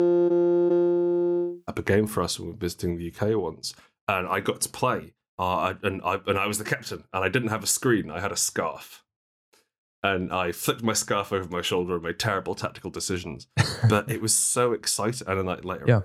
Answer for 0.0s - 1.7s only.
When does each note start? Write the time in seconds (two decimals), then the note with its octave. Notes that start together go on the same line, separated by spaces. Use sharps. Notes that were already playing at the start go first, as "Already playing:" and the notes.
Already playing: F3
0.30 F3
0.70 F3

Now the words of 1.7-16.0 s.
up a game for us when we were visiting the UK once, and I got to play. Uh, I- and I and I was the captain, and I didn't have a screen. I had a scarf, and I flicked my scarf over my shoulder and made terrible tactical decisions. But it was so exciting, and then like later Yeah.